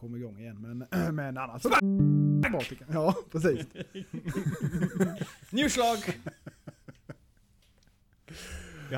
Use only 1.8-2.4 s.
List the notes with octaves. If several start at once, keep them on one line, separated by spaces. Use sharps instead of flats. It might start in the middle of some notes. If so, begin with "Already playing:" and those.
Already playing: G3
D3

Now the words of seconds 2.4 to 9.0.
det bra tycker jag. Ja, precis. Njurslag! Jag